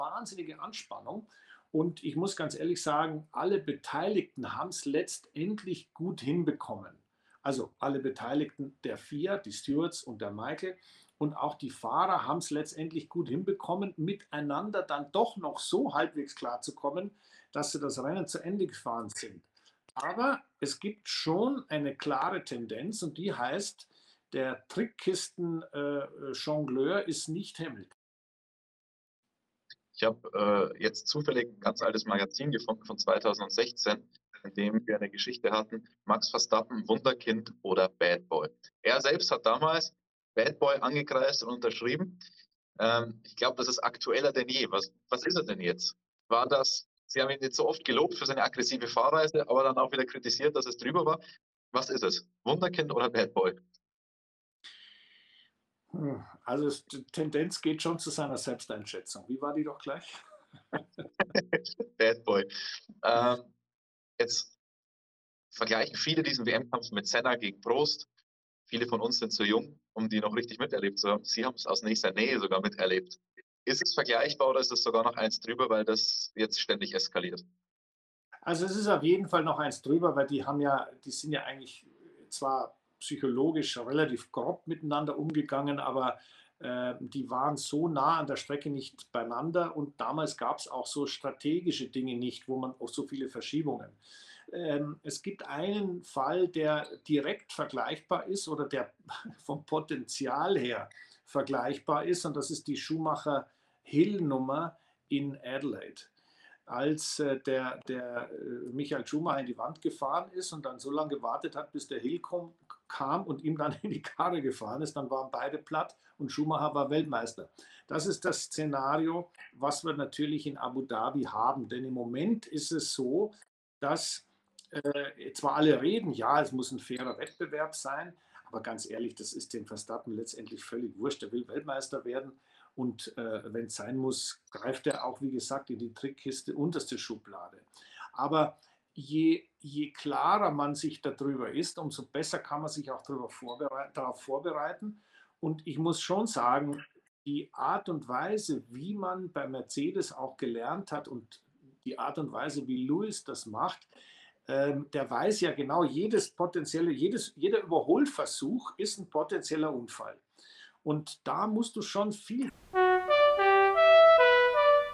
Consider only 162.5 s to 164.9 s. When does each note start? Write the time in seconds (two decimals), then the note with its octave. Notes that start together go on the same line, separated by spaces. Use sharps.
162.75 F#4
163.09 D5
163.38 G4
163.76 E5
164.18 B4
164.55 D5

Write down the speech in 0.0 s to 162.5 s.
wahnsinnige Anspannung. Und ich muss ganz ehrlich sagen, alle Beteiligten haben es letztendlich gut hinbekommen. Also alle Beteiligten der vier, die Stewards und der Michael und auch die Fahrer haben es letztendlich gut hinbekommen, miteinander dann doch noch so halbwegs klarzukommen, dass sie das Rennen zu Ende gefahren sind. Aber es gibt schon eine klare Tendenz und die heißt, der Trickkisten-Jongleur äh, ist nicht Hamilton. Ich habe äh, jetzt zufällig ein ganz altes Magazin gefunden von 2016, in dem wir eine Geschichte hatten, Max Verstappen, Wunderkind oder Bad Boy. Er selbst hat damals Bad Boy angekreist und unterschrieben. Ähm, ich glaube, das ist aktueller denn je. Was, was ist er denn jetzt? War das, Sie haben ihn jetzt so oft gelobt für seine aggressive Fahrweise, aber dann auch wieder kritisiert, dass es drüber war. Was ist es? Wunderkind oder Bad Boy? Also die Tendenz geht schon zu seiner Selbsteinschätzung. Wie war die doch gleich? Bad Boy. Ähm, jetzt vergleichen viele diesen WM-Kampf mit Senna gegen Prost. Viele von uns sind zu jung, um die noch richtig miterlebt zu haben. Sie haben es aus nächster Nähe sogar miterlebt. Ist es vergleichbar oder ist es sogar noch eins drüber, weil das jetzt ständig eskaliert? Also es ist auf jeden Fall noch eins drüber, weil die haben ja, die sind ja eigentlich zwar psychologisch relativ grob miteinander umgegangen, aber äh, die waren so nah an der Strecke nicht beieinander und damals gab es auch so strategische Dinge nicht, wo man auch so viele Verschiebungen. Ähm, es gibt einen Fall, der direkt vergleichbar ist oder der vom Potenzial her vergleichbar ist und das ist die Schumacher-Hill-Nummer in Adelaide als äh, der, der äh, Michael Schumacher in die Wand gefahren ist und dann so lange gewartet hat, bis der Hill kom, kam und ihm dann in die Karre gefahren ist, dann waren beide platt und Schumacher war Weltmeister. Das ist das Szenario, was wir natürlich in Abu Dhabi haben. Denn im Moment ist es so, dass äh, zwar alle reden, ja, es muss ein fairer Wettbewerb sein, aber ganz ehrlich, das ist dem Verstappen letztendlich völlig wurscht. Er will Weltmeister werden und äh, wenn es sein muss, greift er auch, wie gesagt, in die Trickkiste unterste Schublade. Aber je, je klarer man sich darüber ist, umso besser kann man sich auch vorberei darauf vorbereiten. Und ich muss schon sagen, die Art und Weise, wie man bei Mercedes auch gelernt hat und die Art und Weise, wie Lewis das macht, ähm, der weiß ja genau, jedes potenzielle, jedes, jeder Überholversuch ist ein potenzieller Unfall. Und da musst du schon viel